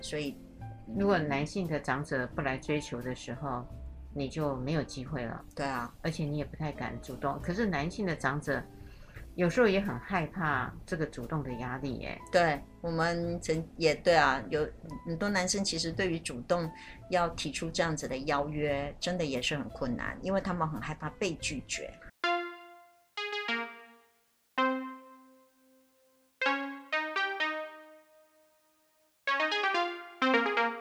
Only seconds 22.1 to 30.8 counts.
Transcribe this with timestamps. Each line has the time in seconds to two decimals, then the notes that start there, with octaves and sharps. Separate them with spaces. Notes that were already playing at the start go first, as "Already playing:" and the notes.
22.24 F4 F5
23.17 G#4
23.32 G#4
23.48 A#3 A#4
24.58 C4 C5
26.41 C5
26.46 C#4 C#5
26.92 D#4 D#5
27.16 G4 G5
27.40 D#4 D#5
29.27 C#4 C#5
29.40 D#4 D#5
29.51 G#4 G#5
29.63 G4 G5
29.74 F4 F5
30.22 C4 C5
30.33 A#3 A#4
30.46 G#4
30.57 A#3 A#4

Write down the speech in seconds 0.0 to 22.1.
所以，如果男性的长者不来追求的时候，你就没有机会了。对啊，而且你也不太敢主动。可是男性的长者。有时候也很害怕这个主动的压力，耶。对，我们曾也对啊，有很多男生其实对于主动要提出这样子的邀约，真的也是很困难，因为他们很害怕被拒绝。